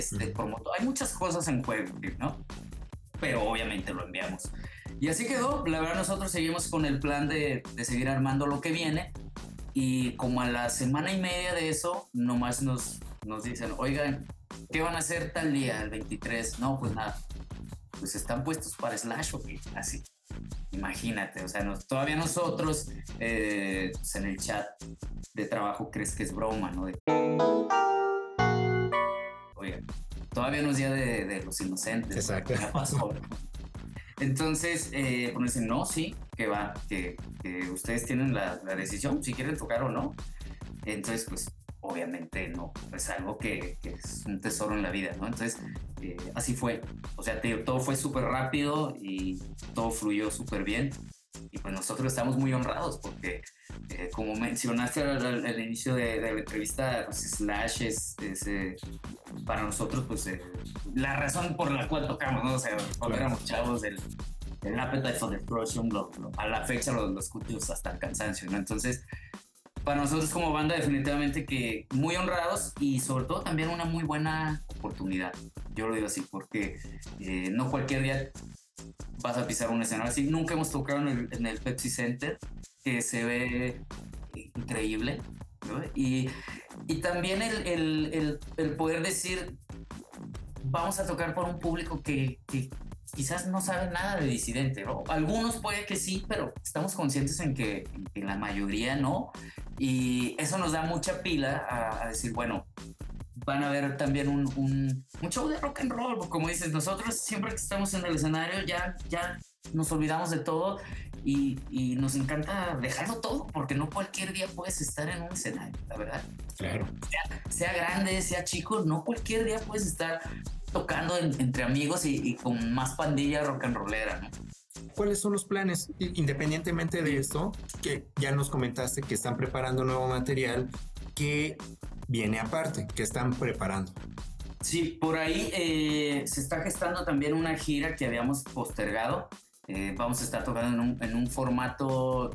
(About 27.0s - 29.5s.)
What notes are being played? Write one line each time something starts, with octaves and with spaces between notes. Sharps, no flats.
D#3 B3 A4
A3 B3 E4 G#4 B4
G4 A#4 F6
A#1 A#3 F#4 G#4 F#6 C7
D5 B5 C#6